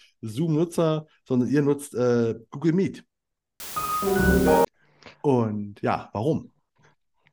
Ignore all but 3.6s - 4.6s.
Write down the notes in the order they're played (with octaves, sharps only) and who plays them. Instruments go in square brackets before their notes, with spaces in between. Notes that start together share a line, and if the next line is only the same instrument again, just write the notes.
[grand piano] D#6
G3 F#4
D1 F#6
C4 G4
A#4 C#5 D#5 G5 G#5 A#5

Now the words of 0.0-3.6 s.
Zoom-Nutzer, sondern ihr nutzt äh, Google Meet.